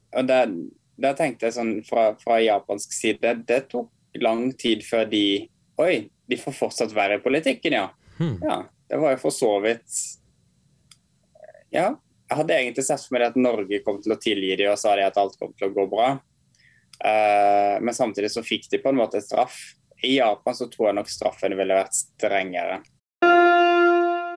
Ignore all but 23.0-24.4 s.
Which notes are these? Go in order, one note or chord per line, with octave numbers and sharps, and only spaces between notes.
F4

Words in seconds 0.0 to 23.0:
og der, der tenkte jeg sånn fra, fra japansk side Det tok lang tid før de Oi, de får fortsatt være i politikken, ja. Hmm. Ja, Det var jo for så vidt Ja. Jeg hadde egentlig sett for meg at Norge kom til å tilgi dem og sa de at alt kom til å gå bra. Uh, men samtidig så fikk de på en måte straff. I Japan så tror jeg nok straffen ville vært strengere.